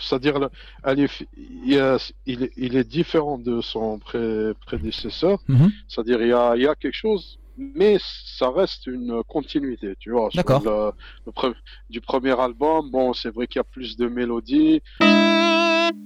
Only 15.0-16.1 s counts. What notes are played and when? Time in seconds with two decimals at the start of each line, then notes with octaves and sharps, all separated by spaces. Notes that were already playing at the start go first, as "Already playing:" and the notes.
15.01 G#3 D4 E4